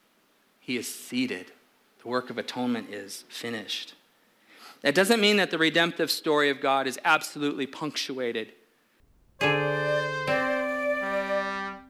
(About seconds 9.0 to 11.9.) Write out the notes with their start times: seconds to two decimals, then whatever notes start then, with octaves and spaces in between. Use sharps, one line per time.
9.41 D3 G#4 C5 D5
10.27 C4 D5
11.02 G3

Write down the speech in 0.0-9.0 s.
He is seated. The work of atonement is finished. That doesn't mean that the redemptive story of God is absolutely punctuated,